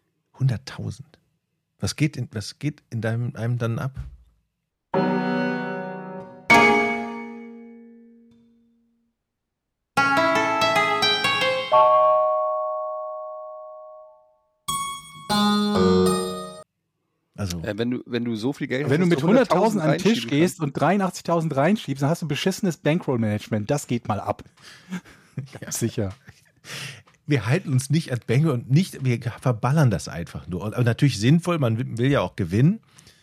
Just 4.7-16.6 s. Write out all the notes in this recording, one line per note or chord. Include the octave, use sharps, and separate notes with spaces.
D#3 F#3 G3 B3
A#3 G#4 C#7
C#4
E4
A4
E5
G#4
G5
C#5
C5
D#5 F#5 A5 C#6
C#6
G#3
F#2
D#5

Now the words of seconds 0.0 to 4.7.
100.000. Was geht in, was geht in deinem, einem dann ab?